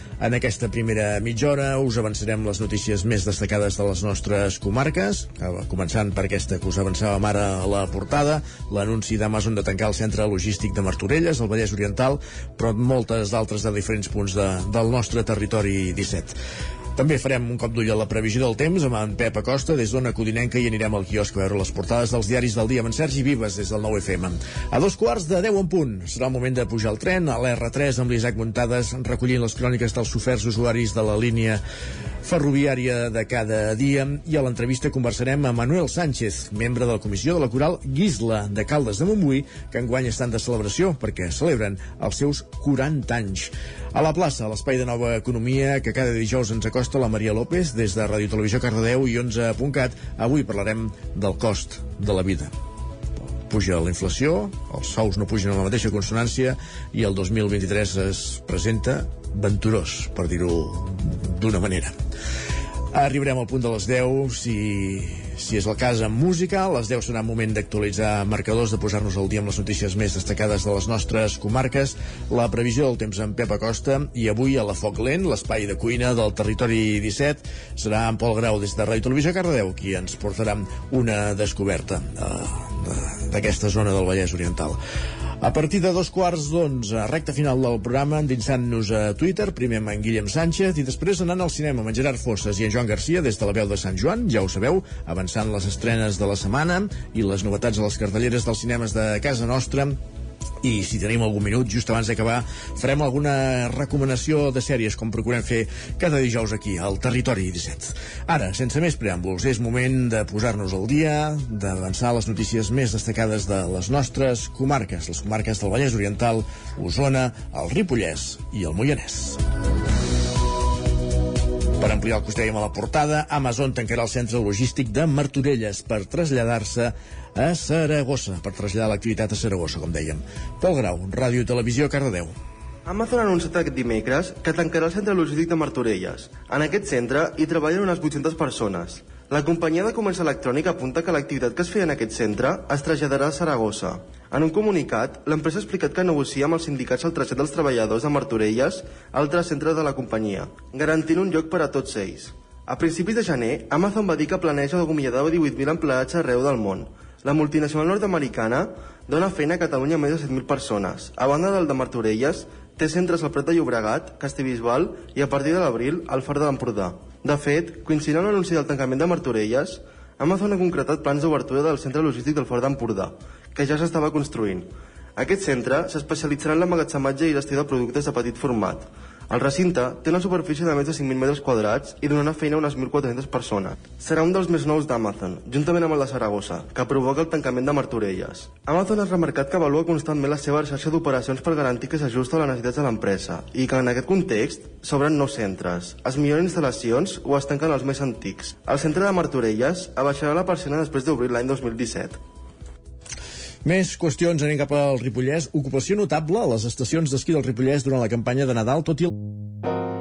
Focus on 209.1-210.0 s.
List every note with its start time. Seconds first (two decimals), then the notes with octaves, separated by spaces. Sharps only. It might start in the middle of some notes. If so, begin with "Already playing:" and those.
Already playing: G#2
209.63 F3 C4 F#4 A#4 D#5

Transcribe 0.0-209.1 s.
En aquesta primera mitja hora us avançarem les notícies més destacades de les nostres comarques, començant per aquesta que us avançàvem ara a la portada, l'anunci d'Amazon de tancar el centre logístic de Martorelles, al Vallès Oriental, però moltes d'altres de diferents punts de, del nostre territori 17. També farem un cop d'ull a la previsió del temps amb en Pep Acosta des d'Ona Codinenca i anirem al quiosc a veure les portades dels diaris del dia amb en Sergi Vives des del 9 FM. A dos quarts de 10 en punt serà el moment de pujar el tren a l'R3 amb l'Isaac Muntades recollint les cròniques dels soferts usuaris de la línia ferroviària de cada dia i a l'entrevista conversarem amb Manuel Sánchez, membre de la comissió de la coral Guisla de Caldes de Montbui, que enguany estan de celebració perquè celebren els seus 40 anys. A la plaça, l'espai de nova economia que cada dijous ens acosta costa la Maria López des de Ràdio Televisió Cardedeu i 11.cat. Avui parlarem del cost de la vida. Puja la inflació, els sous no pugen en la mateixa consonància i el 2023 es presenta venturós, per dir-ho d'una manera. Arribarem al punt de les 10, si, si és el cas amb música. A les 10 serà moment d'actualitzar marcadors, de posar-nos al dia amb les notícies més destacades de les nostres comarques, la previsió del temps amb Pep Acosta i avui a la Foc Lent, l'espai de cuina del territori 17, serà en Pol Grau des de Ràdio Televisió Cardedeu, qui ens portarà una descoberta uh, d'aquesta zona del Vallès Oriental. A partir de dos quarts d'onze, recta final del programa, endinsant-nos a Twitter, primer amb en Guillem Sánchez i després anant al cinema amb en Gerard Fosses i en Joan Garcia des de la veu de Sant Joan, ja ho sabeu, avançant les estrenes de la setmana i les novetats a les cartelleres dels cinemes de casa nostra i si tenim algun minut, just abans d'acabar farem alguna recomanació de sèries com procurem fer cada dijous aquí al Territori 17. Ara, sense més preàmbuls, és moment de posar-nos al dia, d'avançar les notícies més destacades de les nostres comarques, les comarques del Vallès Oriental, Osona, el Ripollès i el Moianès. Per ampliar el que us dèiem a la portada, Amazon tancarà el centre logístic de Martorelles per traslladar-se a Saragossa, per traslladar l'activitat a Saragossa, com dèiem. Pol Grau, Ràdio Televisió, Cardedeu. Amazon ha anunciat aquest dimecres que tancarà el centre logístic de Martorelles. En aquest centre hi treballen unes 800 persones. La companyia de comerç electrònic apunta que l'activitat que es feia en aquest centre es traslladarà a Saragossa. En un comunicat, l'empresa ha explicat que negocia amb els sindicats el trasllat dels treballadors de Martorelles a altres centres de la companyia, garantint un lloc per a tots ells. A principis de gener, Amazon va dir que planeja acomiadar 18.000 empleats arreu del món. La multinacional nord-americana dona feina a Catalunya a més de 7.000 persones. A banda del de Martorelles, té centres al Prat de Llobregat, Castellbisbal i a partir de l'abril al Far de l'Empordà. De fet, coincidint amb l'anunci del tancament de Martorelles, Amazon ha concretat plans d'obertura del centre logístic del Fort d'Empordà, que ja s'estava construint. Aquest centre s'especialitzarà en l'emmagatzematge i gestió de productes de petit format, el recinte té una superfície de més de 5.000 metres quadrats i donarà feina a unes 1.400 persones. Serà un dels més nous d'Amazon, juntament amb el de Saragossa, que provoca el tancament de Martorelles. Amazon ha remarcat que avalua constantment la seva xarxa d'operacions per garantir que s'ajusta a les necessitats de l'empresa i que en aquest context s'obren nous centres, es milloren instal·lacions o es tanquen els més antics. El centre de Martorelles abaixarà la persiana després d'obrir l'any 2017. Més qüestions, anem cap al Ripollès. Ocupació notable a les estacions d'esquí del Ripollès durant la campanya de Nadal, tot i